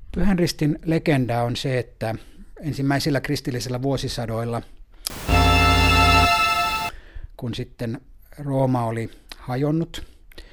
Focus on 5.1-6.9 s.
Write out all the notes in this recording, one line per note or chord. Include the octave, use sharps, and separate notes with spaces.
A1 F2 F5 A5 E6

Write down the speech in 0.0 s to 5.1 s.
Pyhän ristin legenda on se, että ensimmäisillä kristillisillä vuosisadoilla,